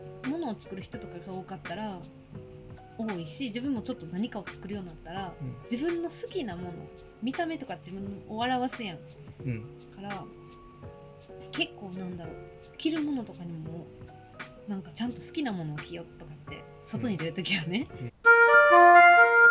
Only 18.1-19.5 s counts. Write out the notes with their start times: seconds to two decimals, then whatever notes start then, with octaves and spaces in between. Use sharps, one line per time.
18.26 A#4
18.48 D5
18.71 F4
18.95 F5
19.17 A#4